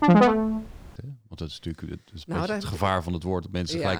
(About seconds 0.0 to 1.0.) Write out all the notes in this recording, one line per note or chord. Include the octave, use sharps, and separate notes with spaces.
D4
F3
G#3
B3
A3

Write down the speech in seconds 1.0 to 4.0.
Hè? Want dat is natuurlijk het, is nou, het gevaar van het woord dat mensen gelijk